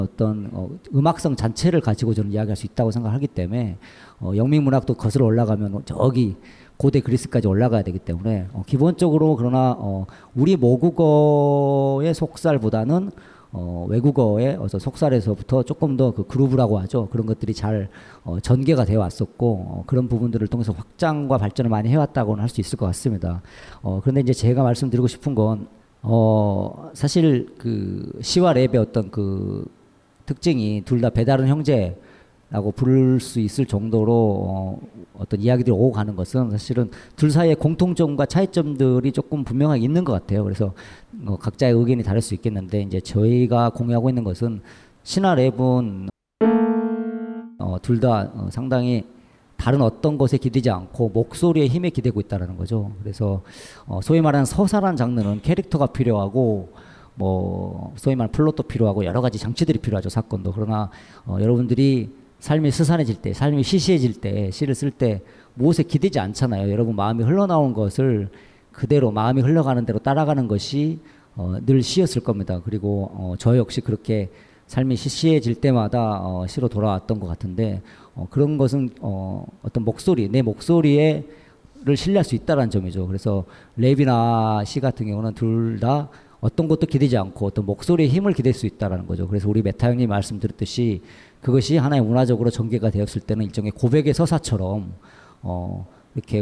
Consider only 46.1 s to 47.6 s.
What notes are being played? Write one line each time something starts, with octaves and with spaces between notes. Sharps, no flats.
A3 A#3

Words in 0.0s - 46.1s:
어떤 어, 음악성 자체를 가지고 저는 이야기할 수 있다고 생각하기 때문에 어, 영미 문학도 거슬러 올라가면 저기 고대 그리스까지 올라가야 되기 때문에 어, 기본적으로 그러나 어, 우리 모국어의 속살보다는 어, 외국어의 어서 속살에서부터 조금 더그 그루브라고 하죠. 그런 것들이 잘 어, 전개가 되어 왔었고 어, 그런 부분들을 통해서 확장과 발전을 많이 해왔다고는 할수 있을 것 같습니다. 어, 그런데 이제 제가 말씀드리고 싶은 건 어, 사실 그 시와 랩의 어떤 그 특징이 둘다 배다른 형제라고 부를 수 있을 정도로 어, 어떤 이야기들이 오고 가는 것은 사실은 둘 사이의 공통점과 차이점들이 조금 분명하게 있는 것 같아요. 그래서 어, 각자의 의견이 다를 수 있겠는데 이제 저희가 공유하고 있는 것은 시와 랩은